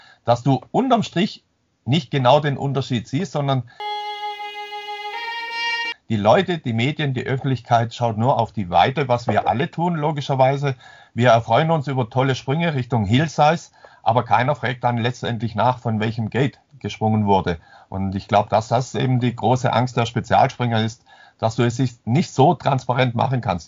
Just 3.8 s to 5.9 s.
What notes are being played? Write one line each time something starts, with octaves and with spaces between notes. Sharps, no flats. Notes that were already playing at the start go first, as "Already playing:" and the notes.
Already playing: G#4
G#4
A#4
A#4